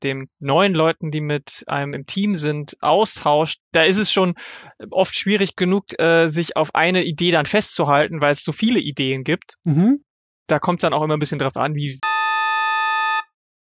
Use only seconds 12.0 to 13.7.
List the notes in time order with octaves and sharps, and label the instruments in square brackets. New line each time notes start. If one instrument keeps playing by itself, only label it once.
[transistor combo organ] A5 D#6